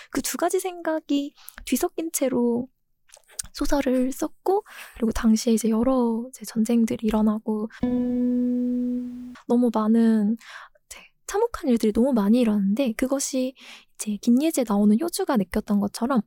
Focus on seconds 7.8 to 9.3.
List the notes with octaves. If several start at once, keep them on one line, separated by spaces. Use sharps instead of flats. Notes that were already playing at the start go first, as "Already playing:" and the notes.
B3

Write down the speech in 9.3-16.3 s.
너무 많은 참혹한 일들이 너무 많이 일어났는데 그것이 이제 긴 예지에 나오는 효주가 느꼈던 것처럼